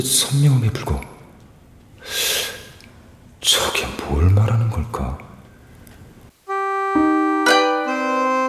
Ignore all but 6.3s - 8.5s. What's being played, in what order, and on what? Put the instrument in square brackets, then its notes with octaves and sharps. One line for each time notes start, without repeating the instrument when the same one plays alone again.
[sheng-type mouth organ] G4
[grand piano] D#4
[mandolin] B4 D5 G5
[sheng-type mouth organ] C4 C5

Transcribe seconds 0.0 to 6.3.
선명하게 붉어. 저게 뭘 말하는 걸까?